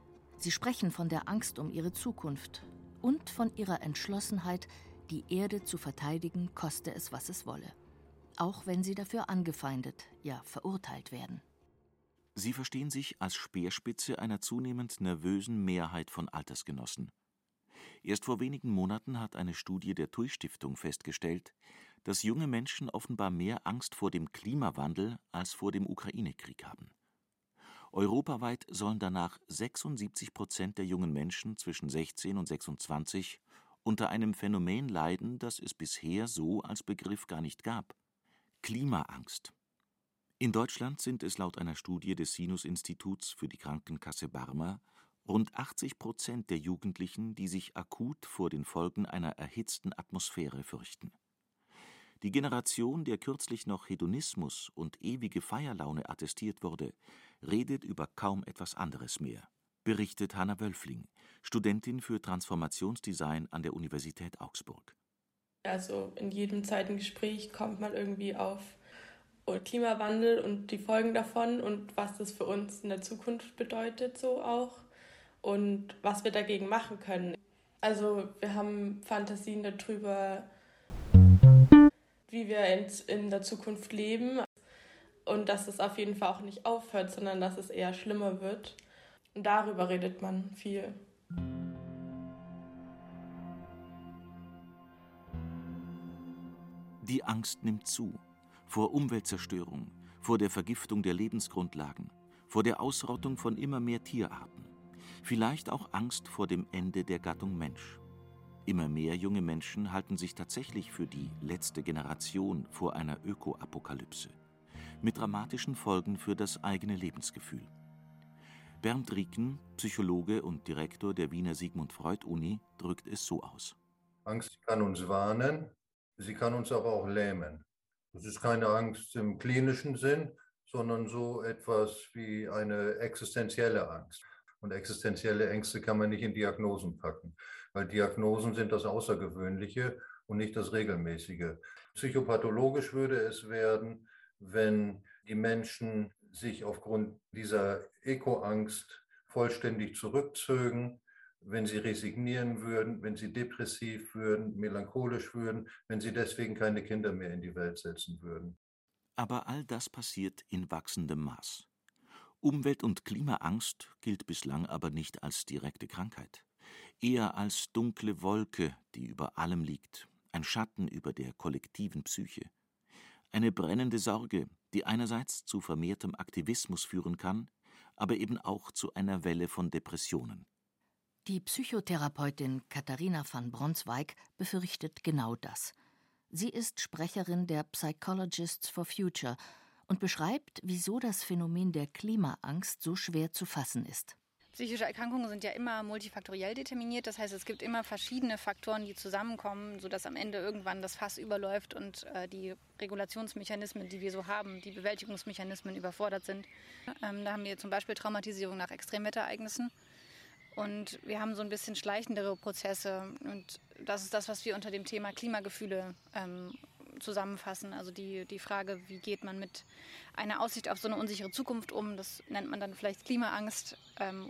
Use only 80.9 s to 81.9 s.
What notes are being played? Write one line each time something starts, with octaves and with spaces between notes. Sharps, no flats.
F#2
C3
D4